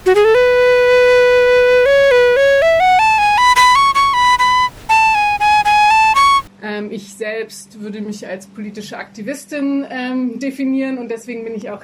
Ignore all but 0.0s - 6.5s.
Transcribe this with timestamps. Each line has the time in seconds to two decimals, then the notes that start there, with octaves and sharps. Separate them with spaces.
0.06 F#4
0.15 G#4
0.25 A4
0.35 B4
1.86 C#5
2.11 B4
2.36 C#5
2.62 E5
2.80 F#5
2.99 A5
3.18 G#5
3.38 B5
3.56 B5
3.75 C#6
3.95 C#6
4.14 B5
4.39 B5
4.89 A5
5.15 G#5
5.40 G#5
5.65 G#5
5.90 A5
6.15 C#6